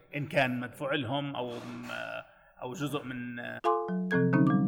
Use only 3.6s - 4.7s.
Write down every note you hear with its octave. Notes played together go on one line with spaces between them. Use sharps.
F4 A4 F5 G#5 C6 D6
F#3
C3 F3 C4 A4 G#6
D3 F#3 C4 C#4 D#4
G3 D6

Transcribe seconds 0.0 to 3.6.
إن كان مدفوع لهم أو أو جزء من